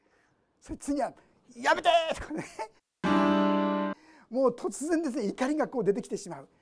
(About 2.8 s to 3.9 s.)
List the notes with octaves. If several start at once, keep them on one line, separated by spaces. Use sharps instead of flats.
G3 G#3 D4 E4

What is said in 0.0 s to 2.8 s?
それ次は「やめて!」とかね。